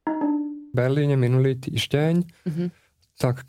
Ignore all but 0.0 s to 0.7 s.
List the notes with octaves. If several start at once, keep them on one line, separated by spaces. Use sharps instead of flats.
D#4
D4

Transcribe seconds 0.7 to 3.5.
Berlíne minulý týždeň, mm-hmm. tak